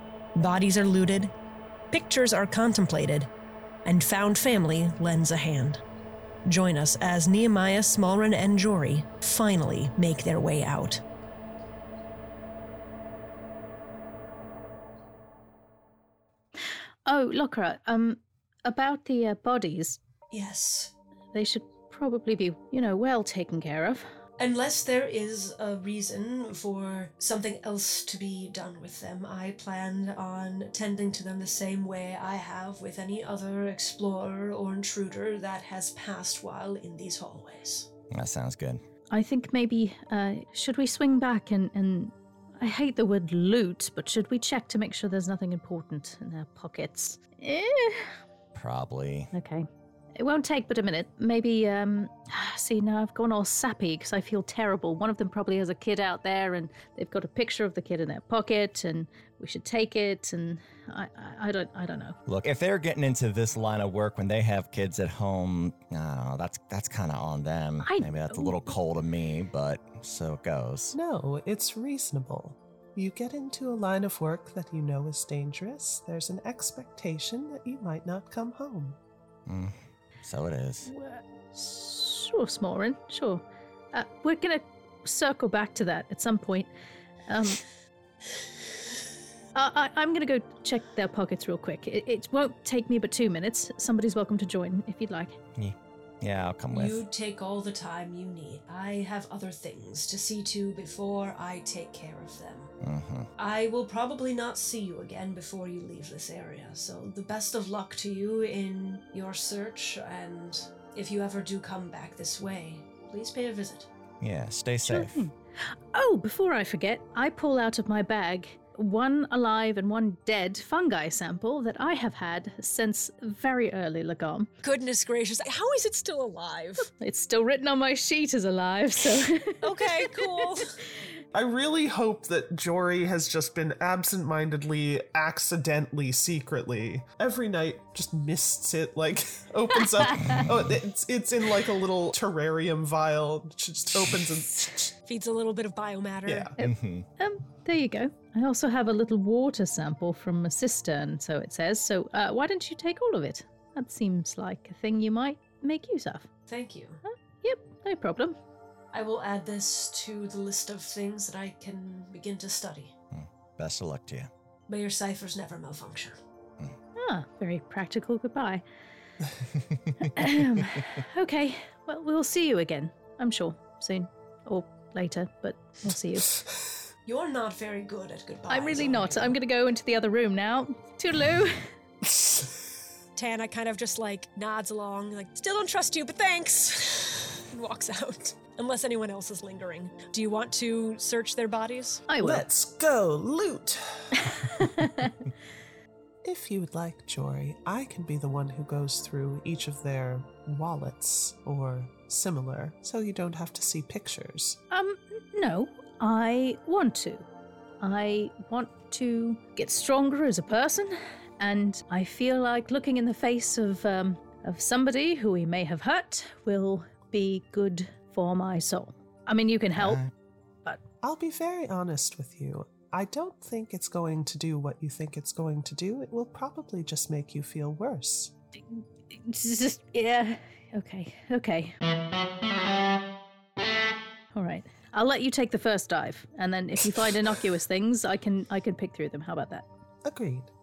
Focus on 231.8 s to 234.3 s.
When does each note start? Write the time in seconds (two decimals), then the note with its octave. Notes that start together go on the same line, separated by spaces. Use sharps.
231.82 E3
232.12 F#3
232.42 A3
232.50 G3
232.57 F#3
232.65 G3
233.58 G3
233.63 A3